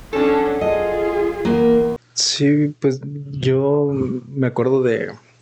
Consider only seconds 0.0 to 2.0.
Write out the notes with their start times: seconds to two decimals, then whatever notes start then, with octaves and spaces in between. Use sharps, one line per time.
0.13 F#3 C#4 D4 A4
0.61 F4 G#4 D#5
1.45 E2 A#3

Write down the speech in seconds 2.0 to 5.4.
Sí, pues yo me acuerdo de